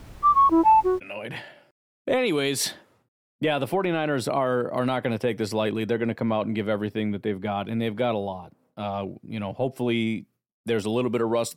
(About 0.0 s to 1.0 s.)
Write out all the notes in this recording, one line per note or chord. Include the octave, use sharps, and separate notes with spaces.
D6
C#6
E4
A5
F#4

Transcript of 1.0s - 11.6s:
annoyed. Anyways, yeah, the 49ers are are not going to take this lightly. They're going to come out and give everything that they've got, and they've got a lot. Uh, you know, hopefully there's a little bit of rust